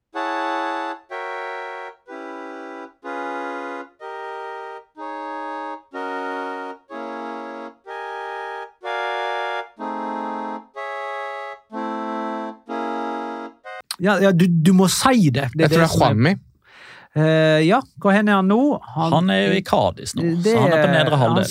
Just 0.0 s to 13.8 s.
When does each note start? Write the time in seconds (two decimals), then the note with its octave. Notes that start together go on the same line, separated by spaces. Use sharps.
0.15 E4 G#4 C#5 F#5 A5
1.11 F#4 A#4 C#5 E5 G5
2.07 C#4 E4 G4 B4
3.04 C#4 F4 G#4 B4
4.00 G4 A#4 D#5
4.97 D#4 G#4 C#5
5.93 C#4 F#4 A#4 D#5
6.90 A#3 C#4 E4 G#4 C#5
7.86 G4 A#4 D#5 G#5
8.83 F#4 A#4 D5 F5 G#5
9.79 A3 C4 D#4 G#4
10.76 G#4 C#5 E5
11.72 A3 C4 E4
12.68 A#3 C#4 E4 G#4
13.65 C5 D#5 F#5